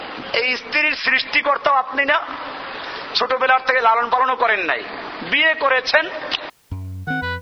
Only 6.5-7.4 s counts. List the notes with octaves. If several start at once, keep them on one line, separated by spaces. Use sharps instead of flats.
F#2
D#3 C4 F#5
F2 B4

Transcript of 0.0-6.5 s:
এই স্ত্রীর সৃষ্টিকর্তাও আপনি না? ছোটবেলার থেকে লালন পালনও করেন নাই। বিয়ে করেছেন,